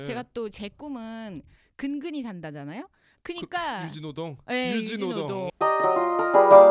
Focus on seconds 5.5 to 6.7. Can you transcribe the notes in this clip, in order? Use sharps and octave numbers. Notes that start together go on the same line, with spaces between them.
G4 D#5 A#5
F#3 D#5
F4
A#4
G3 G#4 A#4 B4
G3 A#3 F5 D6